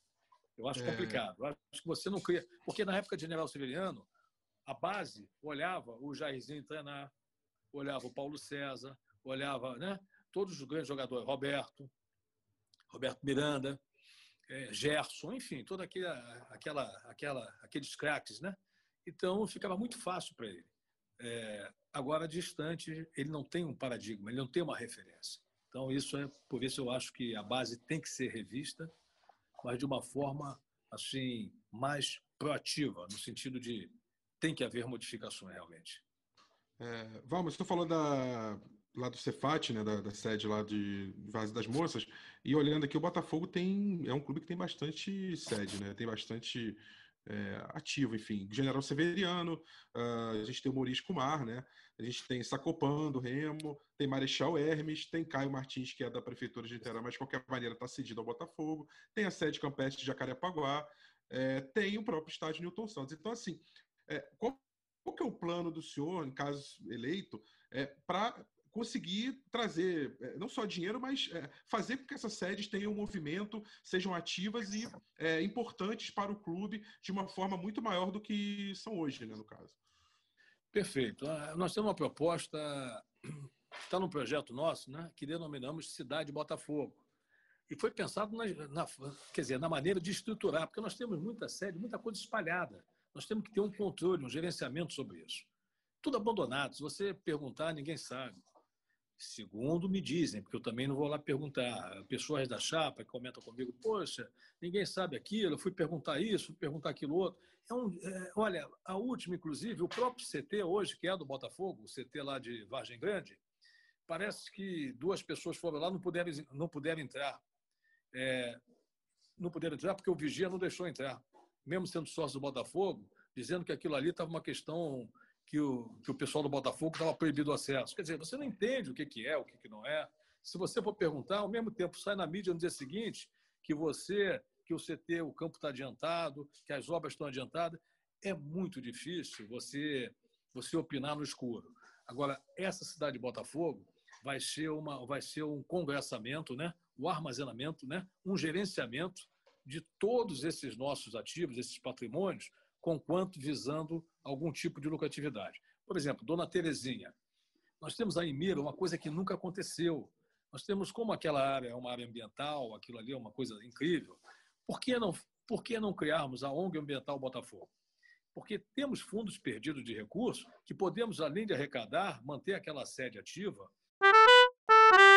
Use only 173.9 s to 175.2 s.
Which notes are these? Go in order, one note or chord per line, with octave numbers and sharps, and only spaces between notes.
G4
A4
B4
A4
F#4
G4